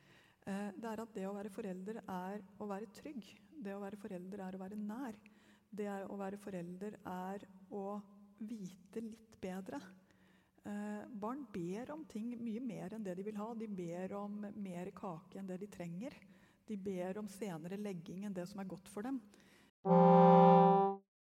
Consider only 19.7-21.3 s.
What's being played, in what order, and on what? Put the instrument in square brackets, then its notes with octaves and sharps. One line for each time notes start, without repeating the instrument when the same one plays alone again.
[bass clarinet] F3 [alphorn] G3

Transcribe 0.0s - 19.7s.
eh, det er at det å være forelder er å være trygg. Det å være forelder er å være nær. Det å være forelder er å vite litt bedre. Eh, barn ber om ting mye mer enn det de vil ha. De ber om mer kake enn det de trenger. De ber om senere legging enn det som er godt for dem.